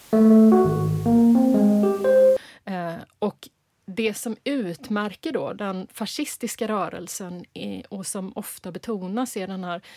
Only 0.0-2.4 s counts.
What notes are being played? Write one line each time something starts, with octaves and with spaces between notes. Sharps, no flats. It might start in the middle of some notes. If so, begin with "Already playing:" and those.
A3
A3
F#4
G#1
A#3
C4
G#3
G4
C5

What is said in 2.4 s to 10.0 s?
Eh, och det som utmärker då den fascistiska rörelsen är, och som ofta betonas är den här